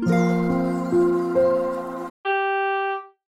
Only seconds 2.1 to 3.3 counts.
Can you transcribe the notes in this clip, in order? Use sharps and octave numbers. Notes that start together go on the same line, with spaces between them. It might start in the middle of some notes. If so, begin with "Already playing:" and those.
G4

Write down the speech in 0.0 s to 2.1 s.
こ